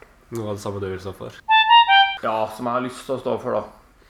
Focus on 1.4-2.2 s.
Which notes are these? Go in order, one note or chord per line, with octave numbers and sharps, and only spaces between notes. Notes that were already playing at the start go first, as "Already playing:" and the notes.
A5
A#5
G5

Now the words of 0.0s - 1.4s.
Noe av det samme du vil stå for?